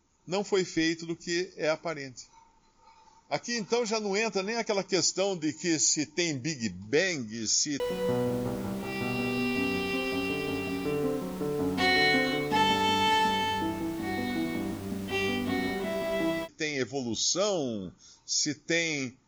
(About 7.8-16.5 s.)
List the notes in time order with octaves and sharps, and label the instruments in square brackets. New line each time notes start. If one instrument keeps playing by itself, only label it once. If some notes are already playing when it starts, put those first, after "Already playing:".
Already playing: [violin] B4
[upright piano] F#3
B2
C2
C2
C2
[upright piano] C2 [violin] G4
[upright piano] B2
B3
B3
F#2
F#3
C4
F#2
D3
F#2
F#2
D3
C4
F#3
D3
F#2
[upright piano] C4 [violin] F#4
[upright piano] D3
C4
D3
[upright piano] G2 [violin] A4
[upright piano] G2
G2
G2
G2
G2
E3
E3
[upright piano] G2 [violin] F#4
[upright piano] B3
E3
G2
G2
G2
[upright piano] G2 [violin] G4
[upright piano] B3
[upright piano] F#2 [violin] F#4
[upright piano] G3
[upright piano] G3 [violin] E4
[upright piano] G3
E3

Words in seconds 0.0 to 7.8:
não foi feito do que é aparente. Aqui então já não entra nem aquela questão de que se tem Big Bang, se